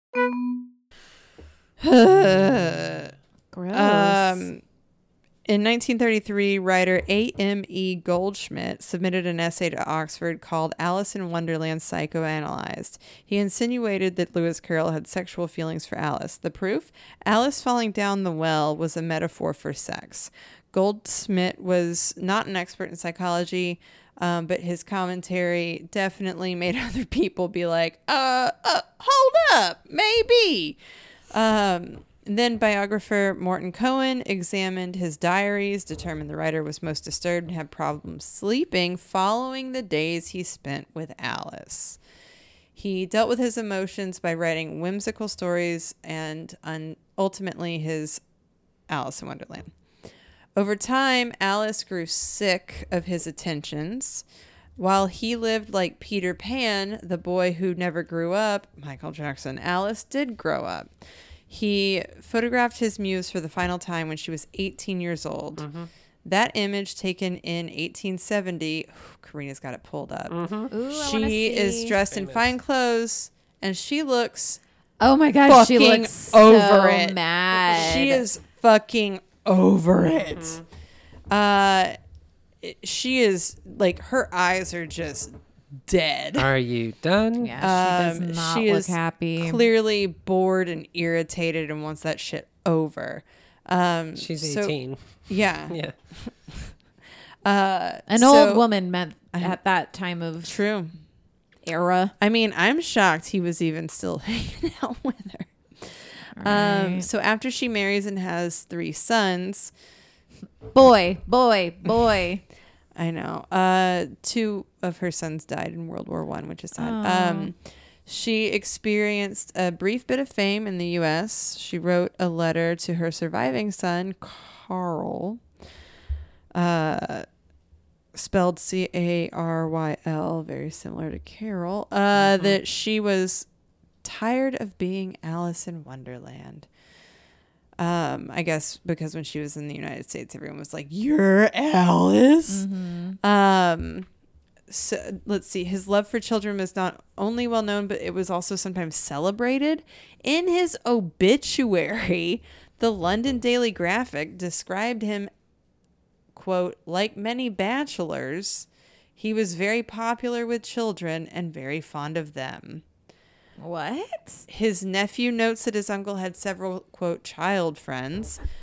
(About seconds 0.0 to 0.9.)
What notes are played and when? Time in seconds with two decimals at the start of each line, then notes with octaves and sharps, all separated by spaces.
0.15 B3 B4
0.32 B3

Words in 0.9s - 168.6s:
Gross. Um, in 1933, writer A.M.E. Goldschmidt submitted an essay to Oxford called Alice in Wonderland Psychoanalyzed. He insinuated that Lewis Carroll had sexual feelings for Alice. The proof? Alice falling down the well was a metaphor for sex. Goldschmidt was not an expert in psychology, um, but his commentary definitely made other people be like, uh, uh hold up, maybe. Um, then biographer Morton Cohen examined his diaries, determined the writer was most disturbed and had problems sleeping following the days he spent with Alice. He dealt with his emotions by writing whimsical stories and un- ultimately his Alice in Wonderland. Over time, Alice grew sick of his attentions. While he lived like Peter Pan, the boy who never grew up, Michael Jackson, Alice did grow up. He photographed his muse for the final time when she was 18 years old. Mm-hmm. That image taken in 1870, Karina's got it pulled up. Mm-hmm. Ooh, I wanna She is see. dressed in fine clothes and she looks Oh my gosh, she looks over so it. mad. She is fucking over it. Mm-hmm. Uh, she is like her eyes are just dead. Are you done? Yeah, she Um, does not she look is happy. Clearly bored and irritated and wants that shit over. Um, She's so- 18. yeah. yeah. Uh, An so- old woman meant at that time of True. era. I mean, I'm shocked he was even still hanging out with her. Um, so after she marries and has three sons, boy, boy, boy. I know. Uh, two of her sons died in World War One, which is sad. Um, she experienced a brief bit of fame in the U.S. She wrote a letter to her surviving son, Carl, uh, spelled C A R Y L, very similar to Carroll. Uh, That she was tired of being Alice in Wonderland. Um, I guess because when she was in the United States, everyone was like, "You're Alice." Um, so let's see. His love for children was not only well known, but it was also sometimes celebrated. In his obituary, the London Daily Graphic described him, quote, like many bachelors, he was very popular with children and very fond of them. What? His nephew notes that his uncle had several, quote, child friends.